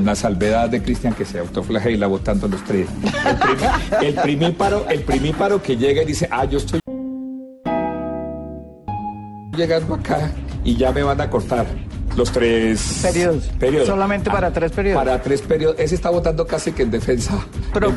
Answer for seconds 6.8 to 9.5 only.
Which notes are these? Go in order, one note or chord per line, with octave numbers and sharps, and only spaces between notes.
C4
D2 F#3 B3 D#4 E5 G#5
G#2 G#5